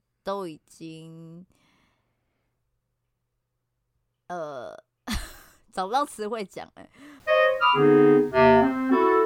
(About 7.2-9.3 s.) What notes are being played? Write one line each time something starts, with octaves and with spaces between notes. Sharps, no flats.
C5 C#5 D#5
B5 D6 D#6 F6
D3 B3 C4 D#4 G#4
D#2 C3
C4
E4 F#4 A4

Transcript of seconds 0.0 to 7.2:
都已经呃找不到词汇讲哎，